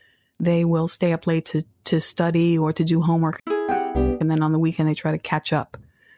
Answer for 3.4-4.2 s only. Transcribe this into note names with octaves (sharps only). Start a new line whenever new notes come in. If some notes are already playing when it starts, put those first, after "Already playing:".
E4 G#4
C4 G4 F#5 G5
C2 B3 D4 G4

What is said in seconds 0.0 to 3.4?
they will stay up late to, to study or to do homework.